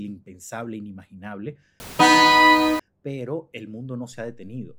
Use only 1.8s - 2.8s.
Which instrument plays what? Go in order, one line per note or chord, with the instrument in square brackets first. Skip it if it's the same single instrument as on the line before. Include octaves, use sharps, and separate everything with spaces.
[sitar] B3 D#4 [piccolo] B5